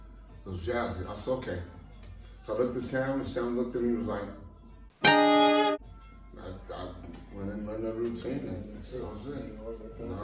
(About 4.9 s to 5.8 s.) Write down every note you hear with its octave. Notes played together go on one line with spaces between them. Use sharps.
D4 G#4 D#5 G5 A#5